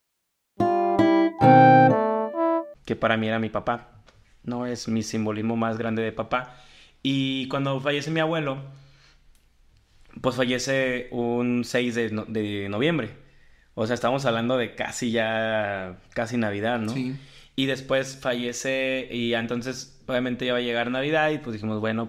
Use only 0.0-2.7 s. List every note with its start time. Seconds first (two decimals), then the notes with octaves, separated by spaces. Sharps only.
0.60 G3 F4
0.99 E4
1.41 B2 D#3 C4 G5
1.90 A3 D5
2.35 E4